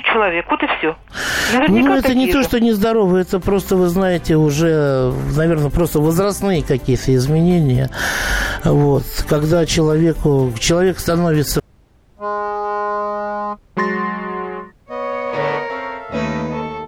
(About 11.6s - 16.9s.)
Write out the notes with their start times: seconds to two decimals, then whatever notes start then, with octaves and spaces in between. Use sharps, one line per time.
12.19 G#3
13.77 F#3 G#3 F#4 C6 A6 A#6
14.90 B3 C#5 D#5
15.33 A2 D3 A3 A#4
15.70 C4 A4 E5 F5
16.12 D#2 A3 C#4 D#4 B4
16.53 A4 C#6